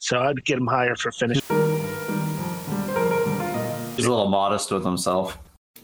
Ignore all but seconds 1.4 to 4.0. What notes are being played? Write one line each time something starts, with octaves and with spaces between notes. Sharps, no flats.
D#3 G3 A#4
G2
D#3 G3
F2
D3 G3
C5
F2 A#4
A#4
D3 G3
F4
A#2 D#5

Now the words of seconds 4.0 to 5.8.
He's a little modest with himself.